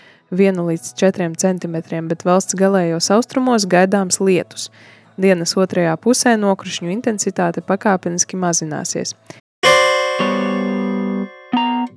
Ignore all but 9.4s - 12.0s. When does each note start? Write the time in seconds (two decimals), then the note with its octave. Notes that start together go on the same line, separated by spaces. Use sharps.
9.63 F#4 C5 D5
10.20 G3 B3 C#5
11.53 B3 A#5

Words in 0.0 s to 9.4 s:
1 līdz 4 cm, bet valsts galējos austrumos gaidāms lietus. Dienas otrajā pusē nokrušņu intensitāte pakāpeniski mazināsies.